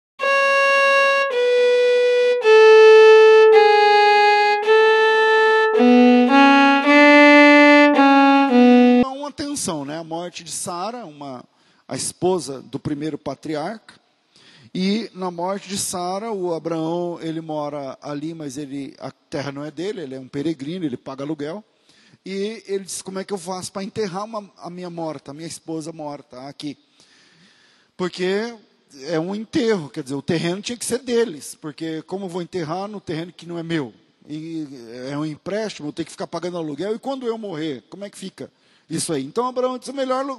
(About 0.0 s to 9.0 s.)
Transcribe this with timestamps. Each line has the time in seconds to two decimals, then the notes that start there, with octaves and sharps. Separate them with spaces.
0.22 C#5
1.33 B4
2.43 A4
3.54 G#4
4.65 A4
5.75 B3
6.30 C#4
6.86 D4
7.96 C#4
8.51 B3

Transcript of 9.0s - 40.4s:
é uma atenção, né? A morte de Sara, uma a esposa do primeiro patriarca, e na morte de Sara, o Abraão, ele mora ali, mas ele, a terra não é dele, ele é um peregrino, ele paga aluguel. E ele disse: Como é que eu faço para enterrar uma, a minha morta, a minha esposa morta aqui? Porque é um enterro, quer dizer, o terreno tinha que ser deles, porque como vou enterrar no terreno que não é meu? E é um empréstimo, eu tenho que ficar pagando aluguel, e quando eu morrer, como é que fica isso aí? Então Abraão disse: a melhor,